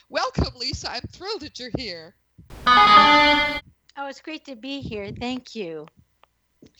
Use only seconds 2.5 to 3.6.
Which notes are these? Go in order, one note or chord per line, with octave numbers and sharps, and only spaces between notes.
B3
G#4
G#3
D4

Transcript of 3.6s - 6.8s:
Oh, it's great to be here. Thank you.